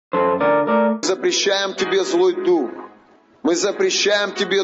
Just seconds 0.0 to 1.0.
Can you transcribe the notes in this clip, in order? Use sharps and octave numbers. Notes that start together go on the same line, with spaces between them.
F#2 A4 C5
D3 A#4 D5
A3 A#4 D5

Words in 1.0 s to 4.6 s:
запрещаем тебе злой дух. Мы запрещаем тебе